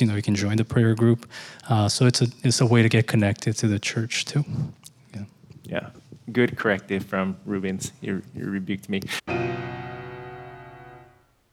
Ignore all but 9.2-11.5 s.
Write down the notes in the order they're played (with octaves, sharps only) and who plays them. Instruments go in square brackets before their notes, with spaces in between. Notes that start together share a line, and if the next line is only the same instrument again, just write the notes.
[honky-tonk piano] F#1 B2 F4 D#7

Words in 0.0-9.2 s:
You know you can join the prayer group. Uh, so it's a it's a way to get connected to the church too. Yeah. Yeah good corrective from Rubens. You, you rebuked me.